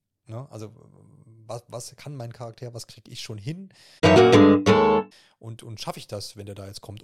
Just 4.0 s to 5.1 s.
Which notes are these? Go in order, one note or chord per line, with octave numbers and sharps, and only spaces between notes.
F#2 E3 F3 D#4 C#5 E5
F#2 A#2 A#3 F#4
G2 D3 G#3
D#2 G#3 A4 C#5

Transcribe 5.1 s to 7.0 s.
Und, und schaffe ich das, wenn der da jetzt kommt?